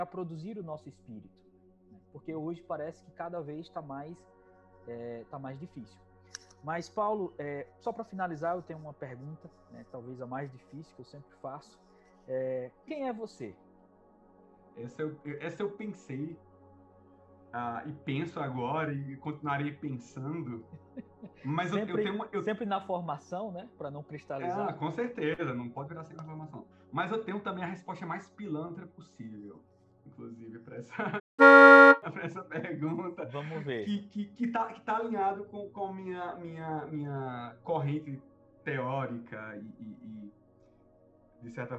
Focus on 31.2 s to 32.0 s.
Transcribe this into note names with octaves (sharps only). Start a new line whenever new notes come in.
C#4 A#4